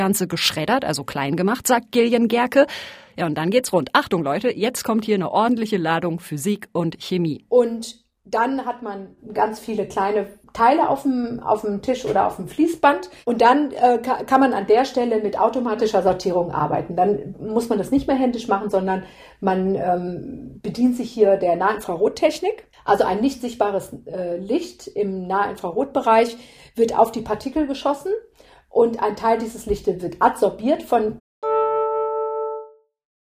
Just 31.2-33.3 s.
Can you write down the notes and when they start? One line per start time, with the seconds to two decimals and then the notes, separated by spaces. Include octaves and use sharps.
31.43 A4 D5 A5 E6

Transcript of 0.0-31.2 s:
Ganze geschreddert, also klein gemacht, sagt Gillian Gerke. Ja, und dann geht's rund. Achtung, Leute, jetzt kommt hier eine ordentliche Ladung Physik und Chemie. Und dann hat man ganz viele kleine Teile auf dem, auf dem Tisch oder auf dem Fließband und dann äh, kann man an der Stelle mit automatischer Sortierung arbeiten. Dann muss man das nicht mehr händisch machen, sondern man ähm, bedient sich hier der Nahinfrarottechnik. Also ein nicht sichtbares äh, Licht im Nahinfrarotbereich wird auf die Partikel geschossen und ein Teil dieses Lichtes wird adsorbiert von,